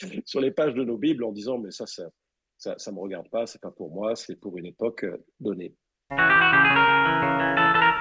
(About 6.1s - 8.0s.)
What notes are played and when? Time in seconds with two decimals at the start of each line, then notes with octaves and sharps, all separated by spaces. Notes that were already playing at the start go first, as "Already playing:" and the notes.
Already playing: C#3
6.18 E3 F#4
6.30 G4
6.36 E3
6.41 F#4
6.53 C#3 G4
6.65 G#4
6.70 C#3
6.76 A#4
6.87 C#3
7.05 E3
7.22 C#3
7.40 E3
7.57 E3 A4
7.74 E3 A4
7.82 A#4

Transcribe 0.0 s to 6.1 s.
sur les pages de nos bibles en disant mais ça ça ça, ça me regarde pas, c'est pas pour moi, c'est pour une époque donnée.